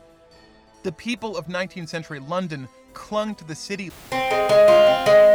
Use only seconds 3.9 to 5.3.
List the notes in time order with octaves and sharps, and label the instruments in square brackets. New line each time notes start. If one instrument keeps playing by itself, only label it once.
[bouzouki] C4
G#3
G#3
F4
C4
G#3